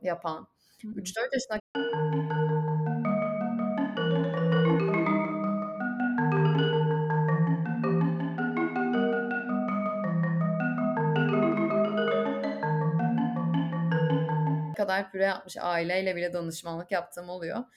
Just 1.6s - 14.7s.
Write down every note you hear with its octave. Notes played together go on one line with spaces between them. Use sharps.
C#4 A#4
D#3
C#4
D#3 A#4
D#3
D#3
A#3
G3
G3
A#3
G3
C#4
E3 A#4
C#5
C#4
C#5
E3 B4
E3 A#4
C#4 E4
G4
G3
E4
G3 D#4
G3
G3
G3
B3
B3
D#3
D#3 G4
G#4
C#4 A#4
D#3
D#3
D#3
E3
C#4
A#3
E3 G4
C#4
C#4
B3 G#4
B3 E4
B3 G4
G3 A#4
B3
B3
G3
G3
G3
E3
E3
G3
B3
G#3
D#3
B3 G#4
G#3 G4
E4
G#3
E4
G#3 G4
G#3 G#4
A#4
G#3 C#5
C#4 C#5
C#4 D#5
D#3
E3
A#3
C#4
E3
C#4
E3
D#3 B4
C#4
D#3
C#4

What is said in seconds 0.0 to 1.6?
yapan, 3-4 yaşına